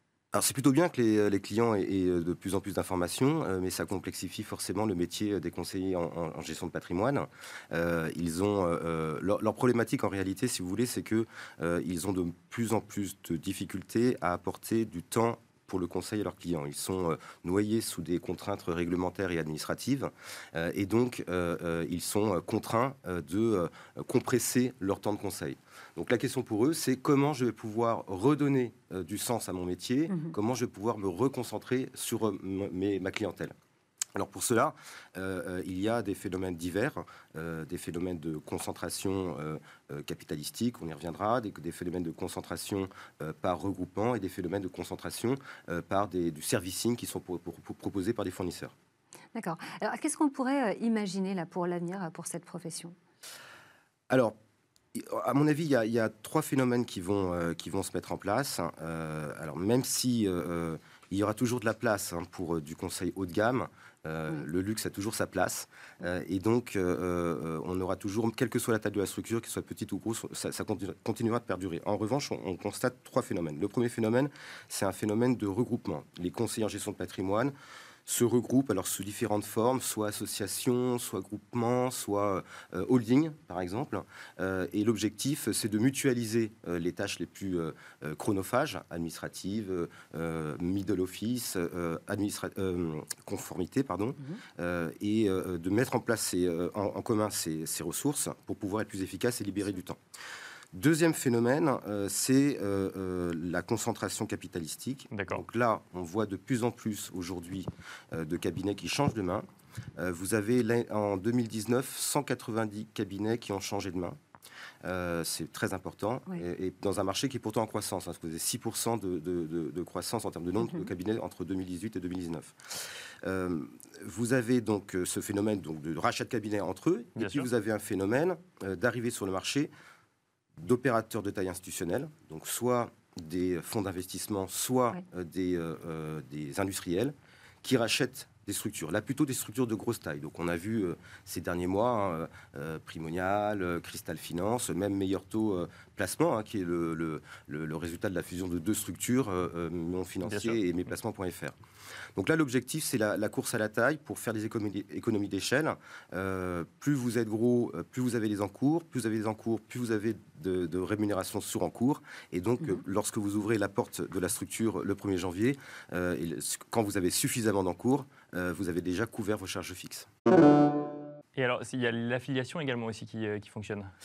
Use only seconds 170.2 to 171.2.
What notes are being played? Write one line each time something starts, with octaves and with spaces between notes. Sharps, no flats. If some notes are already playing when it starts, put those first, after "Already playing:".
A#2
F#3
E3
D3